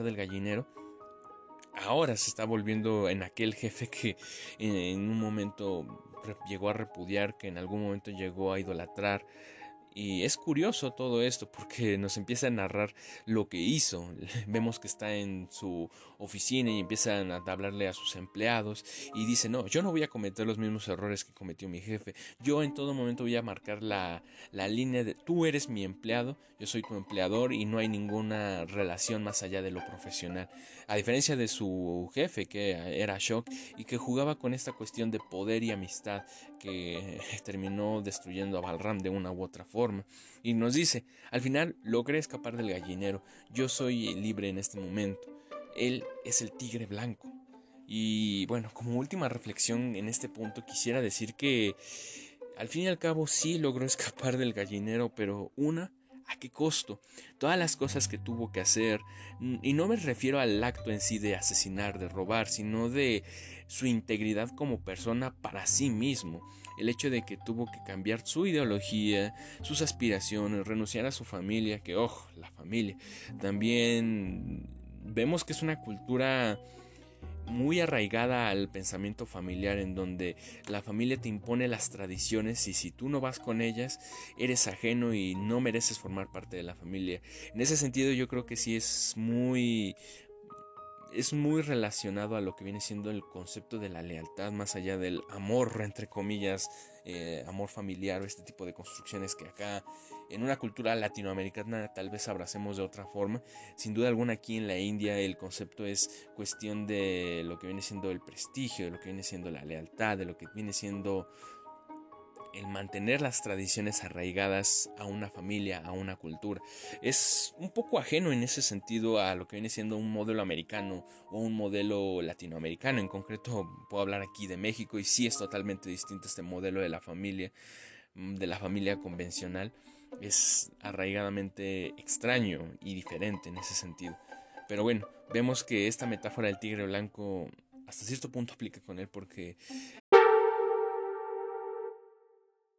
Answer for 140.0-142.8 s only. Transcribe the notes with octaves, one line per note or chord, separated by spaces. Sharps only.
G4 A4 A#4